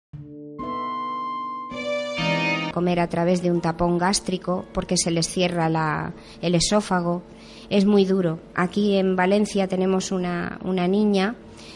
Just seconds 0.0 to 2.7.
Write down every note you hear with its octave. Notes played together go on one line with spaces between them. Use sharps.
D3
B3 D#4 E5 C6
B3 D5
E3 G#3 C4 D#4 F5